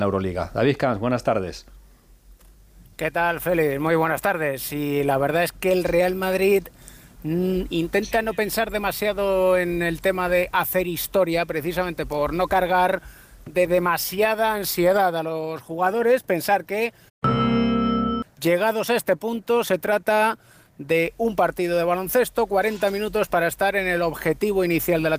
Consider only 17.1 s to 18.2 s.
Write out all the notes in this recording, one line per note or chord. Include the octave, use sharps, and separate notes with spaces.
C2 A#3 E6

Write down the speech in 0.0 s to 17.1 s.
la Euroliga. David Camps, buenas tardes. ¿Qué tal, Félix? Muy buenas tardes. Y la verdad es que el Real Madrid intenta no pensar demasiado en el tema de hacer historia, precisamente por no cargar de demasiada ansiedad a los jugadores, pensar que